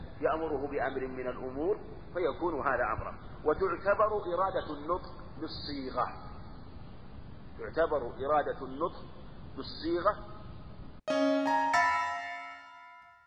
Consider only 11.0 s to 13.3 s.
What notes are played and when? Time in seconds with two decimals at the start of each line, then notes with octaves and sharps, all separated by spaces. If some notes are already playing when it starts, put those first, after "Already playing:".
11.08 C#4 D#5
11.46 G#5 A#5
11.73 F5 B5 E6 A6 A#6 C#7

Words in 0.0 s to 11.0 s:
يأمره بأمر من الأمور فيكون هذا أمرا. وتعتبر إرادة النطق بالصيغة. تعتبر إرادة النطق بالصيغة.